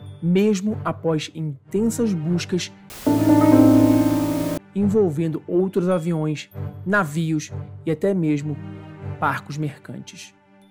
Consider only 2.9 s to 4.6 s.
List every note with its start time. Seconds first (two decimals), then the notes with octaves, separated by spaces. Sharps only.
3.06 A1 A2 E3 D4
3.18 D#4
3.29 D4
3.41 D#4
3.52 A1 A2 E3 C4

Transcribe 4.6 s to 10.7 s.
envolvendo outros aviões, navios e até mesmo barcos mercantes